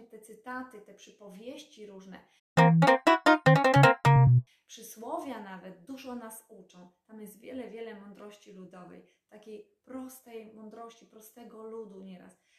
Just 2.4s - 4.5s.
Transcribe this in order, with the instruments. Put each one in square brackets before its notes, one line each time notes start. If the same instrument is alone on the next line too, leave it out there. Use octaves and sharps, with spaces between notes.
[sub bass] E3 [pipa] A#3 C4
[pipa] C#4
A#3 C4
E4 F#4
D#4 F4
[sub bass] D#3 [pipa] C4
[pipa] C#4
C4
[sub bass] C#3 [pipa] C#4
[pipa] A#3 C4
[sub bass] C#3 [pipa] A#3
[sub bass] C3
B2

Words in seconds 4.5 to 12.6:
przysłowia nawet dużo nas uczą. Tam jest wiele, wiele mądrości ludowej, takiej prostej mądrości, prostego ludu nieraz.